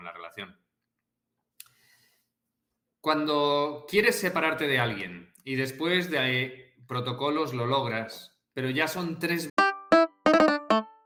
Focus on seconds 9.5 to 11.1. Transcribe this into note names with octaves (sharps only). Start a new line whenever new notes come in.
G4
E4
D#4
E4
D#4
D4
A3